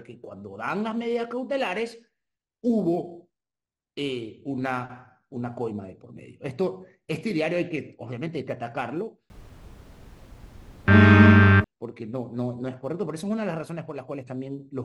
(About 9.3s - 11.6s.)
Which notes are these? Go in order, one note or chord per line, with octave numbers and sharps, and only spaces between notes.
G2 G#3 A3 D#4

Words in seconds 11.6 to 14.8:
porque no, no, no es correcto, por eso es una de las razones por las cuales también los